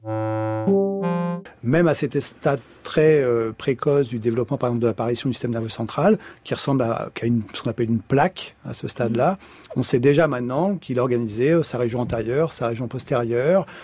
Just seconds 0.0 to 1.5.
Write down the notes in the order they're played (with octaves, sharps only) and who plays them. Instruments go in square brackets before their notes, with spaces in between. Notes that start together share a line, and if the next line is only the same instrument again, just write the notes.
[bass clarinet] A2
[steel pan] G3
[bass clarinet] F3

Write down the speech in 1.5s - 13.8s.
même à cet stade très euh, précoce du développement, par exemple, de l'apparition du système nerveux central, qui ressemble à, a une, ce qu'on appelle une plaque à ce stade-là, on sait déjà maintenant qu'il a organisé sa région antérieure, sa région postérieure,